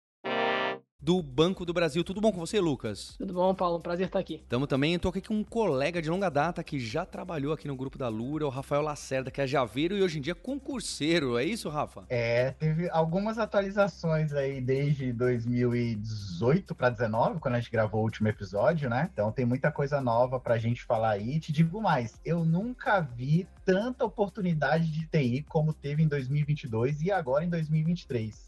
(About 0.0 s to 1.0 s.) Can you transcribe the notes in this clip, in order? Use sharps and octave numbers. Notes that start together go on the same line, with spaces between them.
C3 D#3 G3 A#3